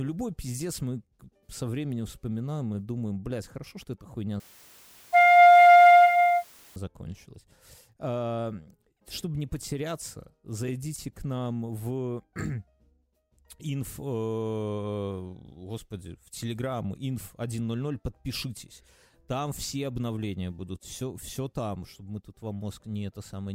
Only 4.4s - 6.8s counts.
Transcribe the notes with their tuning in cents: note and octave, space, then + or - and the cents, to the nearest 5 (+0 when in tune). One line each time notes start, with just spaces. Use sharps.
F5 +15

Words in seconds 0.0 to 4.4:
любой пиздец мы со временем вспоминаем и думаем, блядь, хорошо, что эта хуйня